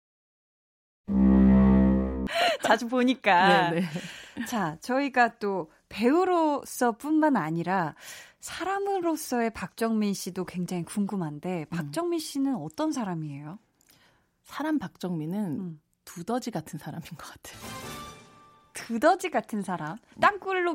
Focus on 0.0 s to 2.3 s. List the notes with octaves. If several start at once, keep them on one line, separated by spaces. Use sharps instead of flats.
C2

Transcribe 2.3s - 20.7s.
자주 보니까. 네네. 네. 자 저희가 또 배우로서뿐만 아니라 사람으로서의 박정민 씨도 굉장히 궁금한데 음. 박정민 씨는 어떤 사람이에요? 사람 박정민은 음. 두더지 같은 사람인 것 같아요. 두더지 같은 사람? 땅굴로